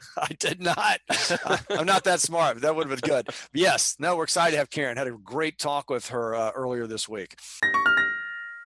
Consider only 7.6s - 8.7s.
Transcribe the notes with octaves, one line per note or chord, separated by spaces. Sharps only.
A#6
C#6
F6
A#6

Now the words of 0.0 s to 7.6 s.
I did not. I'm not that smart, but that would have been good. But yes, no, we're excited to have Karen. Had a great talk with her uh, earlier this week.